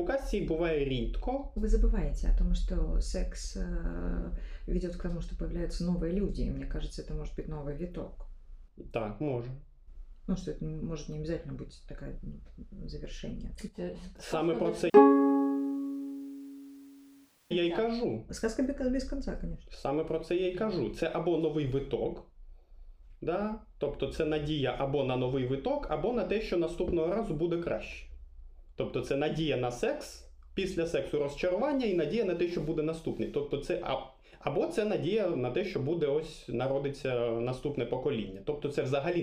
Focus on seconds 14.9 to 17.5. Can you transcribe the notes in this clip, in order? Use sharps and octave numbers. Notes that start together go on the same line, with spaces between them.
C#4 G#4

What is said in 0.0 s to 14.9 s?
у казці буває рідко. Вы забываете о том, что секс э, ведет к тому, что появляются новые люди. И мне кажется, это может быть новый виток. Так, може. Ну, что это может не обязательно быть такое ну, завершение. Саме про це